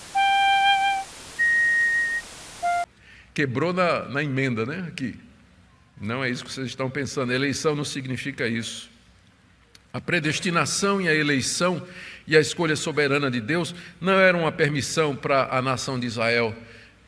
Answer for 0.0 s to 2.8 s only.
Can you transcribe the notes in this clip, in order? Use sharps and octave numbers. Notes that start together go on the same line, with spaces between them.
G5
A#6
F5